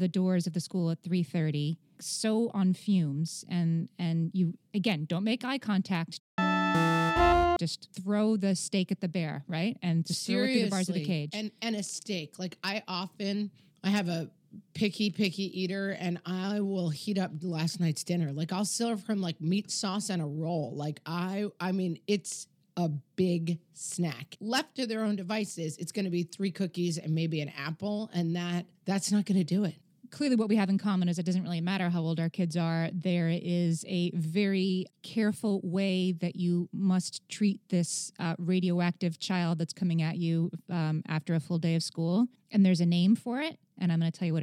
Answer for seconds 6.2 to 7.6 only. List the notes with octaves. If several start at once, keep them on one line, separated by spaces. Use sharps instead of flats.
F#3 D4 E5 A5
E3 E4
G#1 D#2 F4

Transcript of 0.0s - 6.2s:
the doors of the school at 3.30 so on fumes. And and you again don't make eye contact.